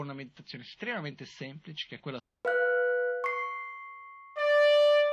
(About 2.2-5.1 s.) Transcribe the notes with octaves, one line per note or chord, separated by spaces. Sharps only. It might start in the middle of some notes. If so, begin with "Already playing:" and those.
B4 F5 F#6
C#6 C7
D5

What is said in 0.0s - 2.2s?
una meditazione estremamente semplice, che è quella